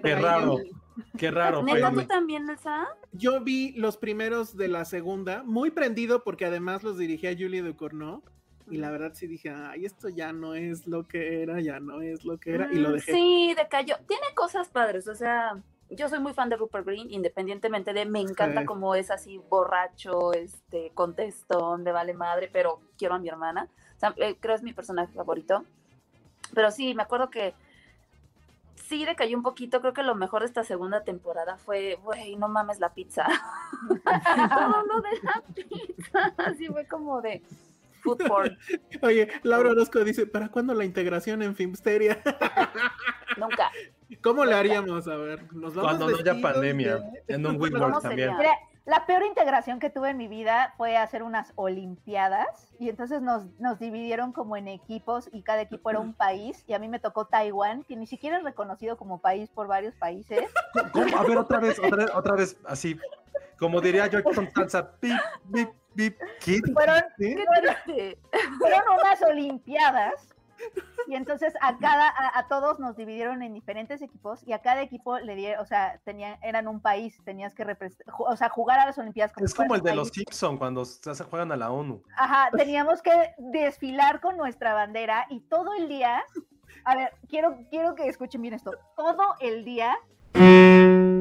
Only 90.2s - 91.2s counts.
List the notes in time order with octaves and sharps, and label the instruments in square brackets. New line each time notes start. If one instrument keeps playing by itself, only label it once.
[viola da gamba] F#3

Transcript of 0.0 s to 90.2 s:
qué raro. Qué raro. ¿Neta tú también, Elsa? Yo vi los primeros de la segunda, muy prendido porque además los dirigía Julie Ducournau. Y la verdad sí dije, ay, esto ya no es lo que era, ya no es lo que era. Y lo mm, dejé. Sí, decayó. Tiene cosas padres, o sea, yo soy muy fan de Rupert Green, independientemente de, me encanta como es así borracho, este, contestón, de vale madre, pero quiero a mi hermana. Eh, creo es mi personaje favorito. Pero sí, me acuerdo que sí decayó un poquito. Creo que lo mejor de esta segunda temporada fue, güey, no mames la pizza. Todo lo de la pizza. Así fue como de food porn. Oye, Laura Orozco dice, ¿para cuándo la integración en Filmsteria? Nunca. ¿Cómo le haríamos? A ver, Cuando no haya pandemia, en un WeWork también. La peor integración que tuve en mi vida fue hacer unas olimpiadas y entonces nos, nos dividieron como en equipos y cada equipo era un país y a mí me tocó Taiwán, que ni siquiera es reconocido como país por varios países. A ver, otra vez, otra vez, otra vez, así, como diría yo con Tanza, pip, pip, pip, Fueron, fueron unas olimpiadas y entonces a cada, a, todos nos dividieron en diferentes equipos y a cada equipo le dieron, o sea, tenían, eran un país, tenías que o sea, jugar a las Olimpiadas como Es como el de los Simpson cuando se juegan a la ONU. Ajá, teníamos que desfilar con nuestra bandera y todo el día, a ver, quiero, quiero que escuchen bien esto, todo el día